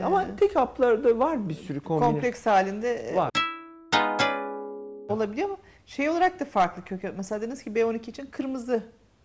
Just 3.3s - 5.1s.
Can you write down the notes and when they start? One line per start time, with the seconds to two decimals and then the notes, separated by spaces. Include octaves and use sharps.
3.35 E4 E5
3.92 G#3 B3 D#4 F4 B4 D#5
4.19 C#4 G#4 B4 D5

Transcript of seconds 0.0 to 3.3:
Ee, Ama tek haplarda var bir sürü kombine. kompleks halinde e, Var.